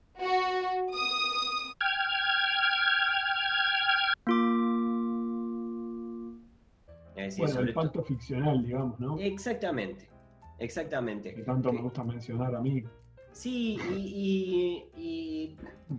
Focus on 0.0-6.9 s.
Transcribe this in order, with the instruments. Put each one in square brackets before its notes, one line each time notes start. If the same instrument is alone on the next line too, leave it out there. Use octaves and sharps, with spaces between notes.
[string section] F#4
D#6
[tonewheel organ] G5 F6 G#6
[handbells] A#3 F4 D6